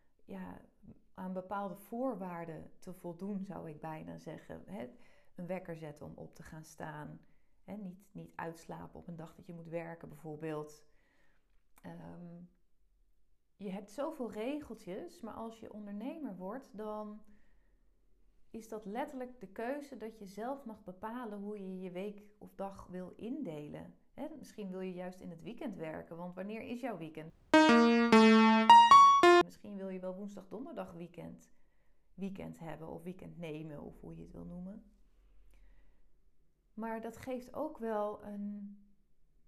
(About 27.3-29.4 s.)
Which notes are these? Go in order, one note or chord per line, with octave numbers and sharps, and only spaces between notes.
D#4
A#3
A3
A#5
C#6
F4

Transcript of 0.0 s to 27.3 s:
ja, aan bepaalde voorwaarden te voldoen, zou ik bijna zeggen. Een wekker zetten om op te gaan staan. Hè? Niet, niet uitslapen op een dag dat je moet werken, bijvoorbeeld. Ehm, je hebt zoveel regeltjes, maar als je ondernemer wordt, dan is dat letterlijk de keuze dat je zelf mag bepalen hoe je je week of dag wil indelen. misschien wil je juist in het weekend werken, want wanneer is jouw weekend?